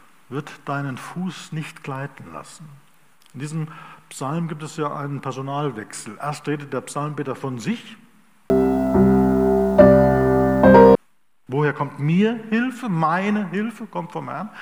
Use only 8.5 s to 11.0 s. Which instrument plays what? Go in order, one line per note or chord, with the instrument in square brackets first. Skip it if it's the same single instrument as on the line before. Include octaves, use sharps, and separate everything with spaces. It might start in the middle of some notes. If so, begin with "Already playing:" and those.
Already playing: [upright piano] C2 C3 G3 E5
C2 C3 G3
C2 C3 G3 D5
C2 C3 G3 C5
A#4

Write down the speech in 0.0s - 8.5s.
wird deinen Fuß nicht gleiten lassen. In diesem Psalm gibt es ja einen Personalwechsel. Erst redet der Psalmbeter von sich.